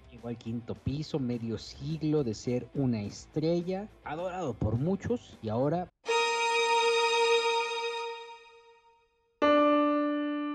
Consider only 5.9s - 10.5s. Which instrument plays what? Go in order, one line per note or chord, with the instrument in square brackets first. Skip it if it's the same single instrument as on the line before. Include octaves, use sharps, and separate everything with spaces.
[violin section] A#4 D#6
[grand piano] D4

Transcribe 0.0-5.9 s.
Llegó al quinto piso, medio siglo de ser una estrella, adorado por muchos, y ahora